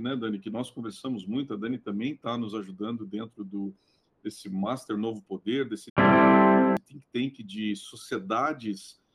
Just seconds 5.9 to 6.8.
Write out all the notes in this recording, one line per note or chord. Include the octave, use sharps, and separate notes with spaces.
G3 C4 E4 A4